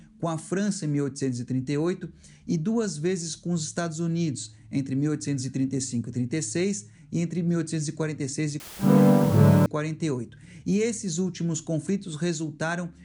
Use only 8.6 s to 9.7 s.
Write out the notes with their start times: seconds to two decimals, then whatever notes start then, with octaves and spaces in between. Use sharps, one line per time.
8.80 D3 E3 G3 A#3 B3
9.29 G#2 D3 E3 F#3 G#3 A3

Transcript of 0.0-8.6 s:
com a França em 1838 e duas vezes com os Estados Unidos entre 1835 e 36 e entre 1846 e